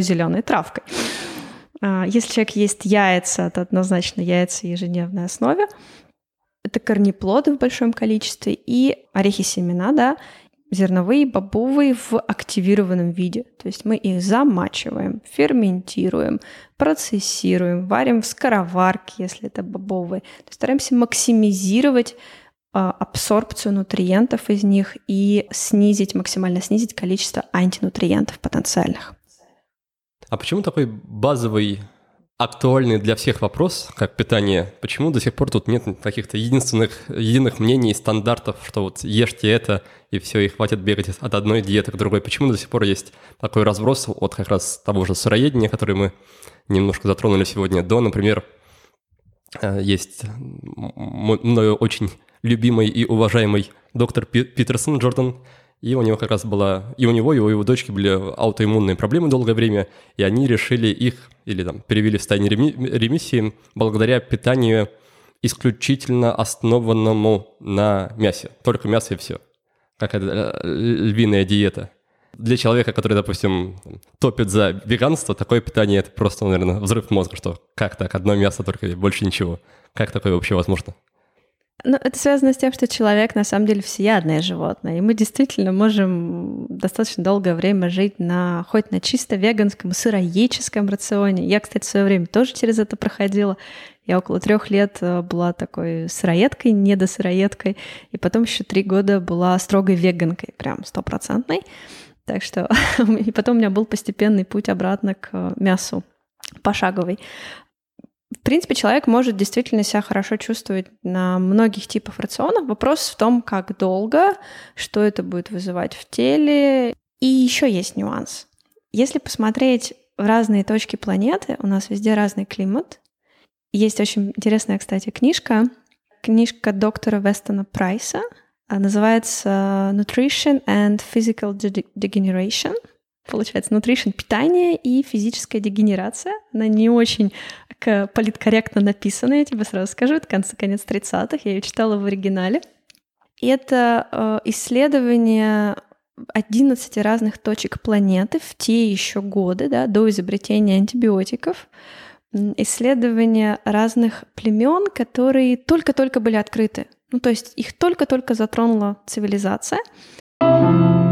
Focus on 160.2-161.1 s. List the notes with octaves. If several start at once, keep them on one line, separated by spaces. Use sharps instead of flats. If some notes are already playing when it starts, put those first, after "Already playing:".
C3 E4
F3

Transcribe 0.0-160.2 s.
зеленой травкой. А, если человек ест яйца, то однозначно яйца ежедневной основе. Это корнеплоды в большом количестве и орехи семена, да, зерновые, бобовые в активированном виде. То есть мы их замачиваем, ферментируем, процессируем, варим в скороварке, если это бобовые. То есть стараемся максимизировать а, абсорбцию нутриентов из них и снизить, максимально снизить количество антинутриентов потенциальных. А почему такой базовый актуальный для всех вопрос, как питание. Почему до сих пор тут нет каких-то единственных, единых мнений, стандартов, что вот ешьте это, и все, и хватит бегать от одной диеты к другой. Почему до сих пор есть такой разброс от как раз того же сыроедения, который мы немножко затронули сегодня, до, например, э, есть мною очень любимый и уважаемый доктор Питерсон Джордан, и у него как раз была, и у него, и у его дочки были аутоиммунные проблемы долгое время, и они решили их, или там, перевели в состояние ремиссии благодаря питанию исключительно основанному на мясе. Только мясо и все. Как это э, львиная диета. Для человека, который, допустим, топит за веганство, такое питание– это просто, наверное, взрыв мозга, что как так, одно мясо только, больше ничего. Как такое вообще возможно? Ну, это связано с тем, что человек на самом деле всеядное животное, и мы действительно можем достаточно долгое время жить на хоть на чисто веганском, сыроедческом рационе. Я, кстати, в свое время тоже через это проходила. Я около трех лет э, была такой сыроедкой, недосыроедкой, и потом еще три года была строгой веганкой, прям стопроцентной. Так что и потом у меня был постепенный путь обратно к мясу пошаговый. В принципе, человек может действительно себя хорошо чувствовать на многих типах рационов. Вопрос в том, как долго, что это будет вызывать в теле. И еще есть нюанс. Если посмотреть в разные точки планеты, у нас везде разный климат. Есть очень интересная, кстати, книжка. Книжка доктора Вестона Прайса. Называется Nutrition and Physical Degeneration– получается, nutrition– питание и физическая дегенерация. Она не очень политкорректно написана, я тебе сразу скажу, это конец, конец 30-х, я ее читала в оригинале. И это э, исследование 11 разных точек планеты в те еще годы, да, до изобретения антибиотиков, исследования разных племен, которые только-только были открыты. Ну, то есть их только-только затронула цивилизация.